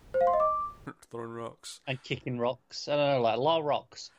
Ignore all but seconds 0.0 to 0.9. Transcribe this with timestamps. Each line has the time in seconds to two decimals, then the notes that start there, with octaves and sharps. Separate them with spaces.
0.14 C5
0.21 F5
0.27 C6
0.33 D#5
0.40 D6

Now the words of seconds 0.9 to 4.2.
throwing rocks and kicking rocks. I don't know, like a lot of rocks.